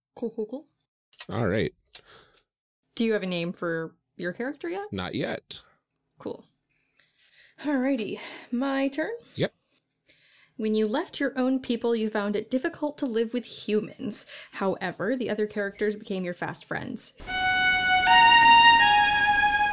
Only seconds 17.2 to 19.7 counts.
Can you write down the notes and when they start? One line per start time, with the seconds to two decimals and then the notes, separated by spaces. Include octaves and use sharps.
17.31 F#5
18.07 A#5
18.45 A#5
18.83 G#5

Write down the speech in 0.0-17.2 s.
Cool, cool, cool. All right, Do you have a name for your character yet? not yet. Cool. Alrighty, my turn. Yep. When you left your own people, you found it difficult to live with humans. However, the other characters became your fast friends.